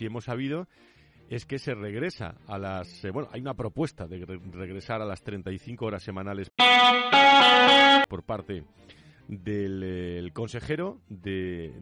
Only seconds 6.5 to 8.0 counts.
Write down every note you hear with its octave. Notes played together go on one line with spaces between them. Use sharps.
B3
C#4
B3
C#4